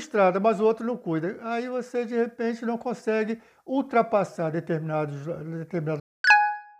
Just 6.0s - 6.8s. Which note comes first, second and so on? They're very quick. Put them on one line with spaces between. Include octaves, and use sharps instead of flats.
F#6 G#6 G#5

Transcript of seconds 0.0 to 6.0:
estrada, mas o outro não cuida. Aí você, de repente, não consegue ultrapassar determinadas